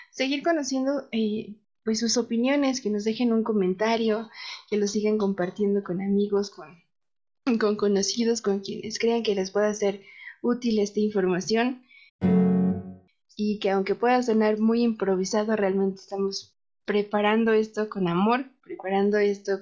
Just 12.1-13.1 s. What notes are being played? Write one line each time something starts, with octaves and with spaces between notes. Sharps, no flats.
F#2 C#3 F#3 A3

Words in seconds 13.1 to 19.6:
y que aunque pueda sonar muy improvisado, realmente estamos preparando esto con amor, preparando esto